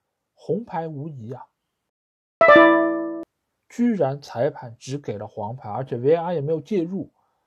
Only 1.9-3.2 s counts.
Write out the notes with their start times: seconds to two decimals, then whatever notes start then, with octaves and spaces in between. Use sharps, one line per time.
2.41 E5
2.48 D5
2.56 E4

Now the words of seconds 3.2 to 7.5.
居然裁判只给了黄牌，而且 VR 也没有介入。